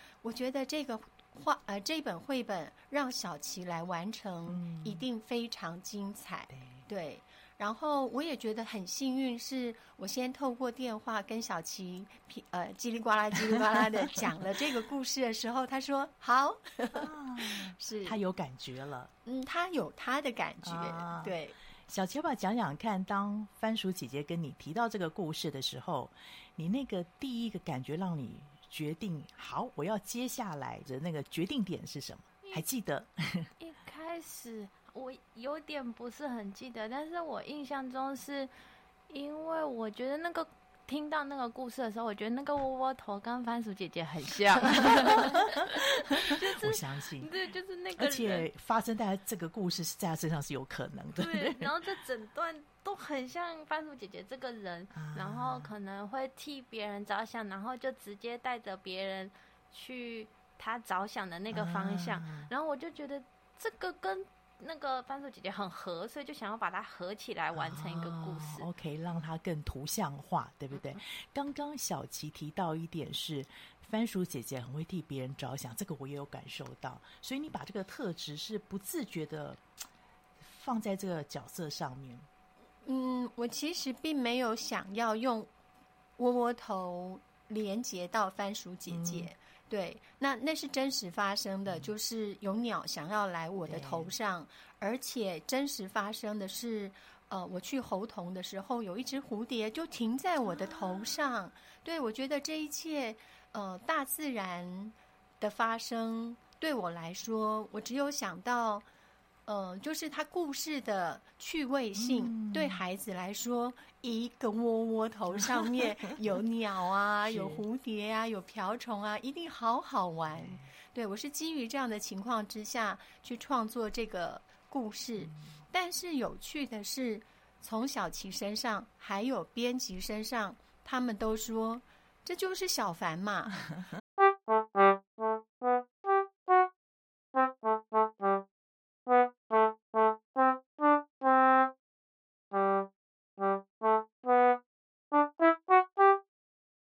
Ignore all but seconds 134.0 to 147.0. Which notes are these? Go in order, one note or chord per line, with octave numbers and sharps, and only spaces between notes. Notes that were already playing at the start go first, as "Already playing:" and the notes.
G4
A3
G3
A3
B3
G4
F#4
C4
A3
A3
G3
B3
A3
A3
C4
D4
C4
G3
G3
A3
B3
D4
E4
F#4
G4